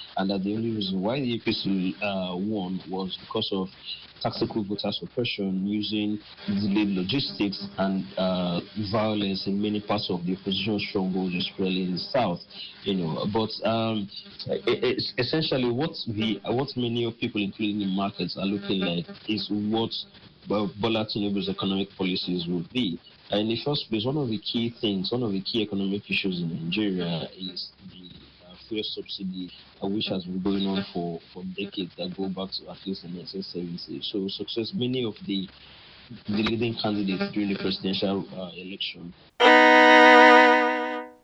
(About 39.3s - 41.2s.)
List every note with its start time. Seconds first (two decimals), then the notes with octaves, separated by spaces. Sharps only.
39.40 B3 D#4